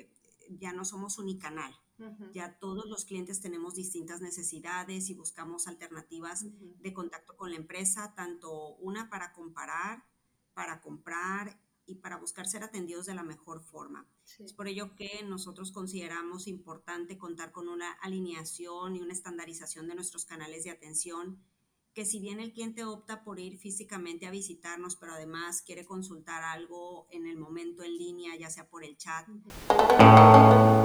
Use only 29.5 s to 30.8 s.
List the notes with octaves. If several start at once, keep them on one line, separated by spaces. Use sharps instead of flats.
G#3
A3
B3
A2 C#3 C#4
D#3 D#4
C#3 C#4
B3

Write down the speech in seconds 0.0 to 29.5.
ya no somos unicanal. Ya todos los clientes tenemos distintas necesidades y buscamos alternativas de contacto con la empresa, tanto una para comparar, para comprar y para buscar ser atendidos de la mejor forma. Es por ello que nosotros consideramos importante contar con una alineación y una estandarización de nuestros canales de atención que si bien el cliente opta por ir físicamente a visitarnos, pero además quiere consultar algo en el momento en línea, ya sea por el chat,